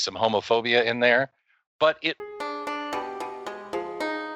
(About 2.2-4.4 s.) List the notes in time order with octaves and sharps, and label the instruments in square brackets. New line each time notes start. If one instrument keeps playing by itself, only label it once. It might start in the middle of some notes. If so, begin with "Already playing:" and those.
Already playing: [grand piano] G#4
[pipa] D4
D4
[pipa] B2 [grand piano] G4
[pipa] B2
G#3
[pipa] F3 [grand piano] G#4
[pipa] D#4